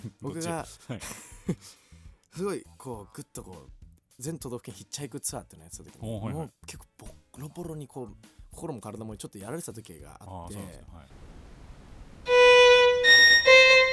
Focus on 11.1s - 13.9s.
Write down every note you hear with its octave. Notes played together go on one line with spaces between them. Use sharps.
B4
A#6
C5